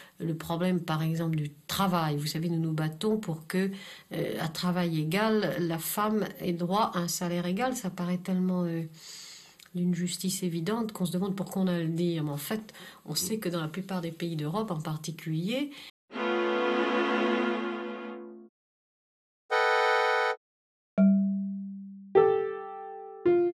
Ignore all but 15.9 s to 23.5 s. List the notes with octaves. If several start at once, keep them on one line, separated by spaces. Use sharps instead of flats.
A3 B3 C#4 F4
A4 B4 D#5 F#5 G5
G3
G4 A4
F4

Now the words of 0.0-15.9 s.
le problème, par exemple, du travail. Vous savez, nous nous battons pour que, euh, à travail égal, la femme ait droit à un salaire égal. Ça paraît tellement euh, d'une justice évidente qu'on se demande pourquoi on a le dire. Mais en fait, on sait que dans la plupart des pays d'Europe, en particulier,